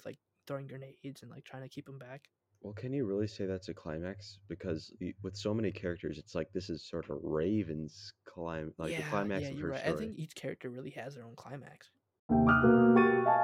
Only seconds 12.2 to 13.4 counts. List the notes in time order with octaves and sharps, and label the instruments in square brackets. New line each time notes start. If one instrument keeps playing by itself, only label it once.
[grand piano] D#2 C3 G5
D6 D#6 F6 F#6
B2 A#3
F#4 G4 C#6 A6 D#7
D#5 F5 G#5 A5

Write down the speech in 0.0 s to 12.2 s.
like throwing grenades and like trying to keep them back. Well, can you really say that's a climax? Because with so many characters, it's like this is sort of Raven's clim like the climax yeah, of you're her right. story. I think each character really has their own climax.